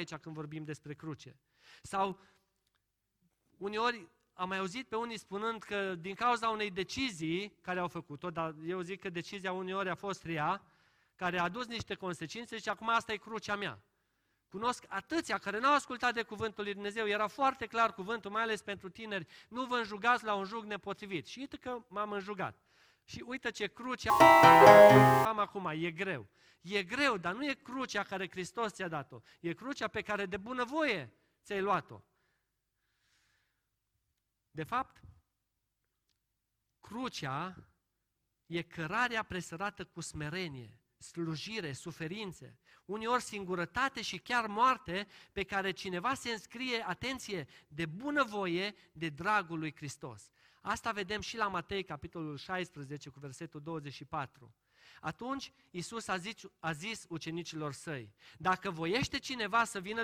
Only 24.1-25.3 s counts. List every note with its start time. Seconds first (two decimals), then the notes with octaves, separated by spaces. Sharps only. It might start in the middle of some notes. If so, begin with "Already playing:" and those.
Already playing: G#5 A#5 C6 C#6
24.20 E4 G5 A#5
24.43 E3 G5 A#5
24.60 G#4 C5
24.66 G#3
24.89 C3
24.95 G#4